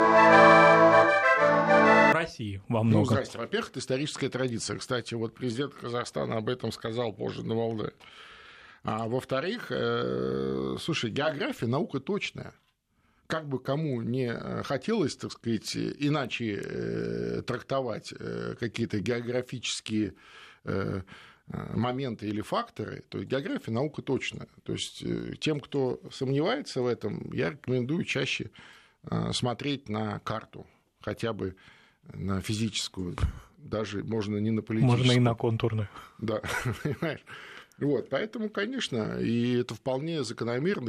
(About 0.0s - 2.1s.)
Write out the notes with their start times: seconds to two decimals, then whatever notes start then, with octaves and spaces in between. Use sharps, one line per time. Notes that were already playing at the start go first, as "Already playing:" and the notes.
Already playing: A2 E3 A3 E4
0.15 E5 A5
0.30 D5 G5
0.91 D5 G5
1.07 D5 G5
1.22 C5 E5
1.38 A2 E3 A3 D4 A4 D5
1.68 D5 G5
1.84 E5 A5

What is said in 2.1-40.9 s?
России во многом. Ну, здрасте. Во-первых, это историческая традиция. Кстати, вот президент Казахстана об этом сказал позже на Валдае. А во-вторых, э, слушай, география наука точная. Как бы кому не хотелось, так сказать, иначе э, трактовать э, какие-то географические э, моменты или факторы, то география наука точная. То есть э, тем, кто сомневается в этом, я рекомендую чаще э, смотреть на карту хотя бы на физическую, даже можно не на политическую. Можно и на контурную. Да, понимаешь. Вот, поэтому, конечно, и это вполне закономерно